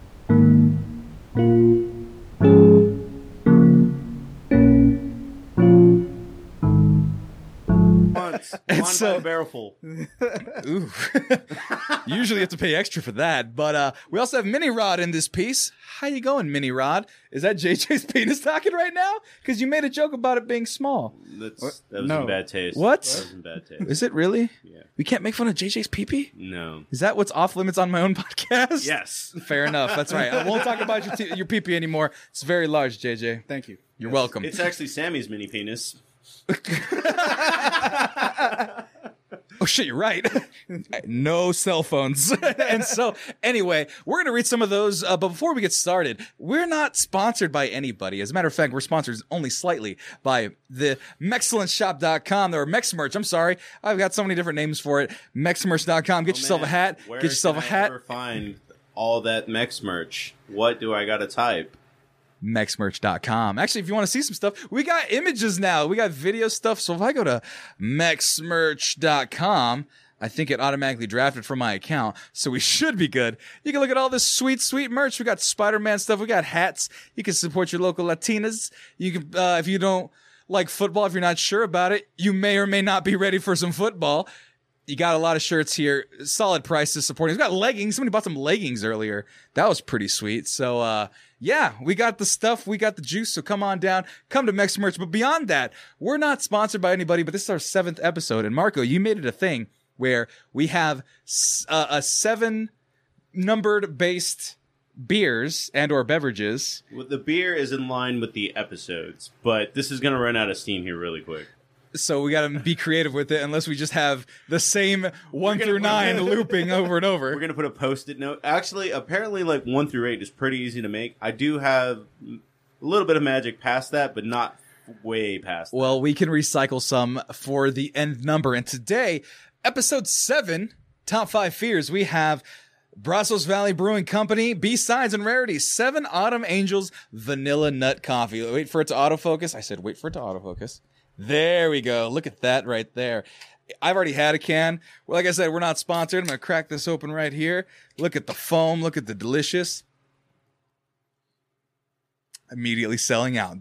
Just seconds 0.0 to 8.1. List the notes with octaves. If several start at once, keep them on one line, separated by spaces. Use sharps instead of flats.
G#2 D#3 A#3
A#2 A#3 F4
G#2 F3 G#3 C#4 G#4
C#3 F3 A#3
A#1 A#2 A#3 C#4
A#2 F3 C#4 F4
G#1 G#2 D#3
G#1 G#2 F3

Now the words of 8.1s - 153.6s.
Wants. And One so- by the barrelful. Ooh. Usually you have to pay extra for that. But uh we also have Mini Rod in this piece. How you going, Mini Rod? Is that JJ's penis talking right now? Because you made a joke about it being small. That's, that was No. in bad taste. What? That was in bad taste. Is it really? Yeah. We can't make fun of JJ's pee-pee? No. Is that what's off limits on my own podcast? Yes. Fair enough. That's right. I won't talk about your, t- your pee-pee anymore. It's very large, JJ. Thank you. You're welcome. It's actually Sammy's mini penis. Oh shit, you're right. no cell phones. and so, anyway, we're going to read some of those. Uh, but before we get started, we're not sponsored by anybody. As a matter of fact, we're sponsored only slightly by the Mexcellenceshop.com or Mex merch. I'm sorry. I've got so many different names for it. Mexmerch.com. Get yourself Oh, Man, a hat. where Get yourself a I hat. ever find all that Mex merch? What do I got to type? mexmerch.com. Actually, if you want to see some stuff, we got images now. We got video stuff. So if I go to mexmerch.com, I think it automatically drafted from my account. So we should be good. You can look at all this sweet, sweet merch. We got Spider-Man stuff. We got hats. You can support your local Latinas. You can, uh, if you don't like football, if you're not sure about it, you may or may not be ready for some football. You got a lot of shirts here, solid prices supporting. We got leggings. Somebody bought some leggings earlier. That was pretty sweet. So, uh, yeah, we got the stuff. We got the juice. So come on down, come to Mex Merch. But beyond that, we're not sponsored by anybody, but this is our seventh episode. And Marco, you made it a thing where we have s- uh, a seven numbered based beers and or beverages. Well, the beer is in line with the episodes, but this is going to run out of steam here really quick. So we got to be creative with it unless we just have the same one through nine looping over and over. We're going to put a post-it note. Actually, apparently, like one through eight is pretty easy to make. I do have a little bit of magic past that, but not way past. that. Well, we can recycle some for the end number. And today, episode seven, top five fears, we have Brazos Valley Brewing Company, B-Sides and Rarities, Seven Autumn Angels Vanilla Nut Coffee. Wait for it to autofocus. I said, wait for it to autofocus. There we go. Look at that right there. I've already had a can. Well, like I said, we're not sponsored. I'm going to crack this open right here. Look at the foam. Look at the delicious immediately selling out.